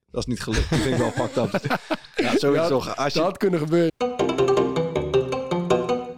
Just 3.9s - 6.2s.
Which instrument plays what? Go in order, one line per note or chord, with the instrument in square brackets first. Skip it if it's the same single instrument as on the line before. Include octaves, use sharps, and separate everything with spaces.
[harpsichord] B3
C2 F4
E4
C3 F4
G4
C2 F4
E3
D2
C3
C4
F3
B2 F4
B3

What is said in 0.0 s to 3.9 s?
Dat is niet gelukt. Dat vind ik wel fucked up. Sowieso. Dat- Als Dat je, had kunnen gebeuren.